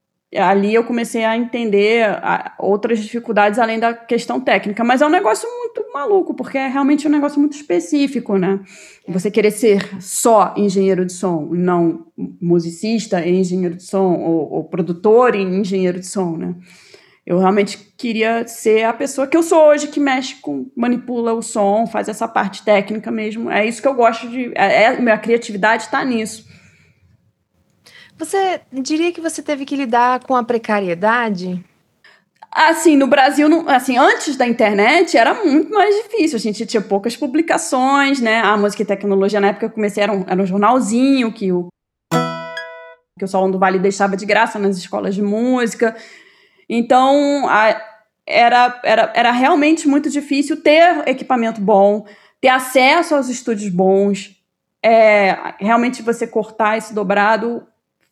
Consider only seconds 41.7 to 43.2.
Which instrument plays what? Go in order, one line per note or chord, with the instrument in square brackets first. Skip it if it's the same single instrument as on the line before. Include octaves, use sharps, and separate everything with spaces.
[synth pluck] E3 B3 [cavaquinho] B4 E5
[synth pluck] G#6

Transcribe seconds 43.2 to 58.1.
que o Salão do Vale deixava de graça nas escolas de música. Então, a, era, era, era realmente muito difícil ter equipamento bom, ter acesso aos estúdios bons. É, realmente você cortar esse dobrado